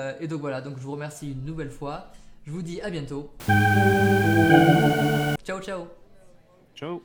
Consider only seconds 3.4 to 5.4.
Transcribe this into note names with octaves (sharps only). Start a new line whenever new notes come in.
G#2 G5
G3
G#2
E3
D3 F#5
A3
D3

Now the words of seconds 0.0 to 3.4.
et donc voilà, donc je vous remercie une nouvelle fois. Je vous dis à bientôt.